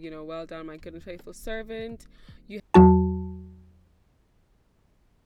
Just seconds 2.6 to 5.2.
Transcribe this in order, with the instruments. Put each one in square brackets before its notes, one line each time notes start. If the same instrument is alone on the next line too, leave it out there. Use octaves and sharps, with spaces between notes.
[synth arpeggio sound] E2 F#3 F#4 A5